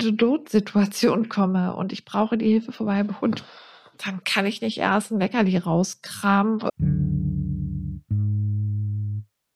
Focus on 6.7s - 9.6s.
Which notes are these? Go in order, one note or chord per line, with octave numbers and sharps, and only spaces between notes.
C#2 F#2 D3 F#3
G#2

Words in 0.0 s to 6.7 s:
eine Notsituation komme und ich brauche die Hilfe von meinem Hund, dann kann ich nicht erst ein Leckerli rauskramen,